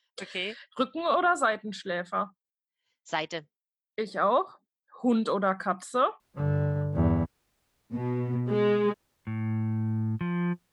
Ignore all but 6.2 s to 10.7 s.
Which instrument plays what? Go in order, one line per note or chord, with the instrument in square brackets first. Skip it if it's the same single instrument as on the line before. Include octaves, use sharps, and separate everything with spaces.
[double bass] G2 D3
E2 G2
[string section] B2
G#3
[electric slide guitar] A2
F3